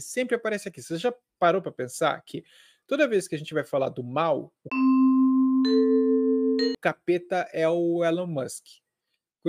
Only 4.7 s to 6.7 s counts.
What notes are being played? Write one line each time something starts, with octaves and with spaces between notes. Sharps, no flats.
C4
A4
A#4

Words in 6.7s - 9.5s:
capeta é o Elon Musk. Quando